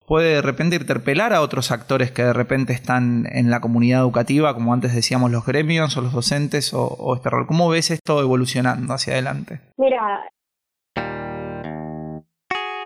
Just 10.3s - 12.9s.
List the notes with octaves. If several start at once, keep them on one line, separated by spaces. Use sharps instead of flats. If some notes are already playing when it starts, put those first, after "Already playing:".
D#2 A#2 G3
D#2
F#4 G#4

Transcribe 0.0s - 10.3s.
puede de repente interpelar a otros actores que de repente están en la comunidad educativa, como antes decíamos los gremios o los docentes o, este rol? ¿Cómo ves esto evolucionando hacia adelante? Mira,